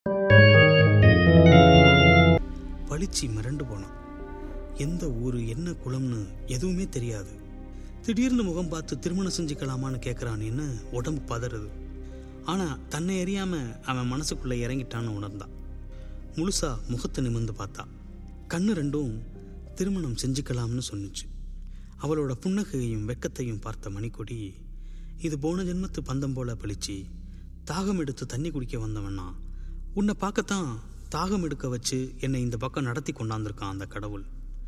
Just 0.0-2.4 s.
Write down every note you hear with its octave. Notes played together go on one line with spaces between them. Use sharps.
G3
G#2 C#5
D#3
G#2
F2 D#5
E3
F#5
C#3 F5
F2
E3